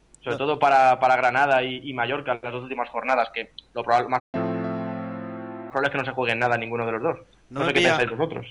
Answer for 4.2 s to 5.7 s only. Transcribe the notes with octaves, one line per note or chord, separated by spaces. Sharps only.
A2 F3 A3 C4 E5
E5